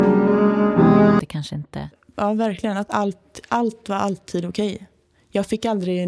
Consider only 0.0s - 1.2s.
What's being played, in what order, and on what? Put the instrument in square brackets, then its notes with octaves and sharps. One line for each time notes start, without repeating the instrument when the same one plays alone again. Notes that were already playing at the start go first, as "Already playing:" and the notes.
Already playing: [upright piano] C#3 F#3 A#3 D4 [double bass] G3
[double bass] G#3
[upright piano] E2 C3 E3 [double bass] G#3